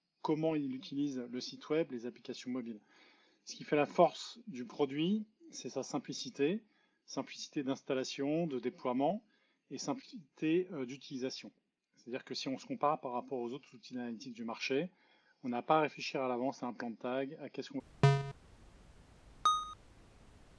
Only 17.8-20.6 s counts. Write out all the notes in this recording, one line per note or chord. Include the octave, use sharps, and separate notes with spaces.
C#3
D#6